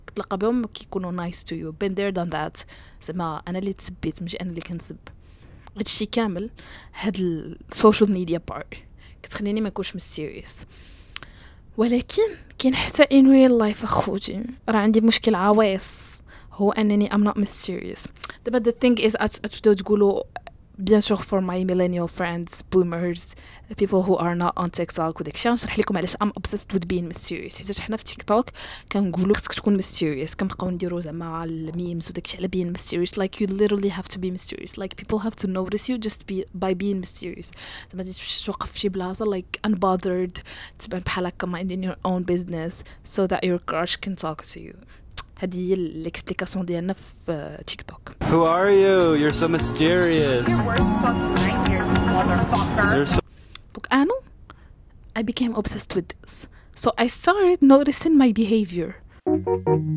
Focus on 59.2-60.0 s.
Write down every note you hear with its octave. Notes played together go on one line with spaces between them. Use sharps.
F#2 D#4 F#4
F#2 F#4 A#4
D#3 F#4 A#4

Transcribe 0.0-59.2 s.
كتلاقى بهم كيكونوا nice to you. Been there done that. زعما أنا اللي تسبيت ماشي أنا اللي كنسب. هادشي كامل هاد ال social media part كتخليني ما نكونش mysterious. ولكن كاين حتى in real life أخوتي. راه عندي مشكل عويص هو أنني I'm not mysterious. دابا the thing is أت- تبداو تقولوا bien sûr for my millennial friends boomers people who are not on TikTok وداكشي غنشرح لكم علاش I'm obsessed with being mysterious حيت حنا في تيك توك كنقولوا خصك تكون mysterious كنبقاو نديروا زعما الميمز وداكشي على being mysterious like you literally have to be mysterious like people have to notice you just be by being mysterious زعما تمشي توقف في شي بلاصه like unbothered تبان بحال هكا minding your own business so that your crush can talk to you هذه هي الاكسبليكاسيون ديالنا في تيك توك Who are you? You're so mysterious. worst fucking nightmare, you motherfucker. You're so دونك أنا I became obsessed with this so I started noticing my behavior